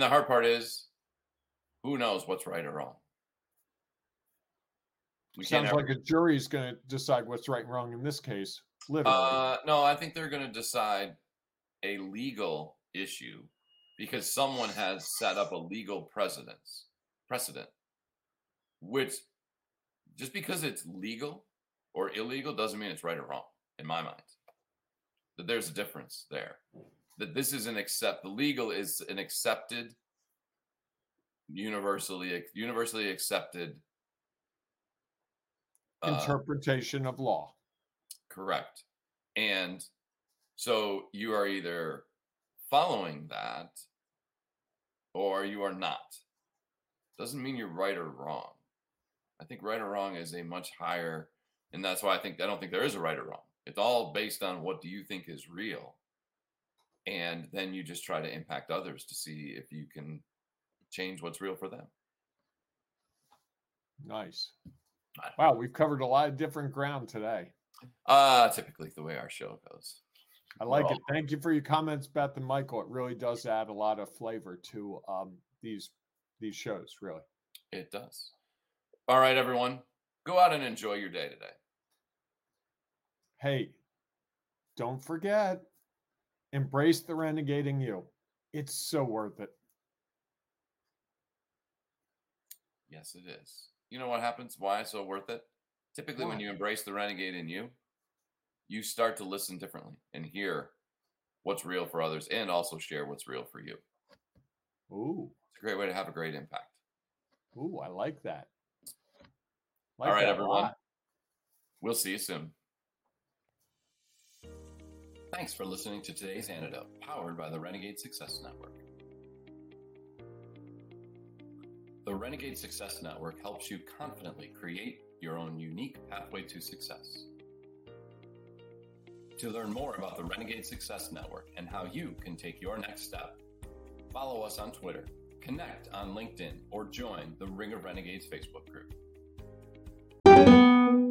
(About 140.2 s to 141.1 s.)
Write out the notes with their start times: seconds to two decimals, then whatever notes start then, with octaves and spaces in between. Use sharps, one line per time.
140.26 G4
140.36 C#4
140.46 B3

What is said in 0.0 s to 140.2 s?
the hard part is who knows what's right or wrong? We Sounds like a jury's going to decide what's right and wrong in this case. Literally. Uh, no, I think they're going to decide a legal issue because someone has set up a legal precedence precedent, which just because it's legal or illegal doesn't mean it's right or wrong in my mind. That there's a difference there. That this is an accept the legal is an accepted universally universally accepted uh, interpretation of law. Correct. And so you are either following that or you are not. Doesn't mean you're right or wrong. I think right or wrong is a much higher, and that's why I think I don't think there is a right or wrong. It's all based on what do you think is real. And then you just try to impact others to see if you can change what's real for them. Nice. Wow, we've covered a lot of different ground today. Uh typically the way our show goes. I like it. Thank you for your comments, Beth and Michael. It really does add a lot of flavor to um, these these shows. Really, it does. All right, everyone, go out and enjoy your day today. Hey, don't forget, embrace the renegading you. It's so worth it. Yes, it is. You know what happens? Why it's so worth it? Typically, when you embrace the renegade in you, you start to listen differently and hear what's real for others and also share what's real for you. Ooh. It's a great way to have a great impact. Ooh, I like that. Like All right, everyone. We'll see you soon. Thanks for listening to today's antidote, powered by the Renegade Success Network. The Renegade Success Network helps you confidently create your own unique pathway to success. To learn more about the Renegade Success Network and how you can take your next step, follow us on Twitter, connect on LinkedIn, or join the Ring of Renegades Facebook group.